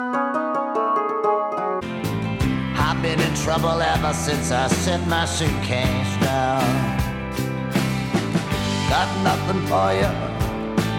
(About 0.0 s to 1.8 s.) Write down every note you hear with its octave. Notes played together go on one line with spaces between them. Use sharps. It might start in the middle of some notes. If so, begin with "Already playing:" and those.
Already playing: B3 B4
C#4 C#5
D#4 D#5
C#4 C#5
A3 A4
G#4
A4
G#3 G#4
G#4
F#3 F#4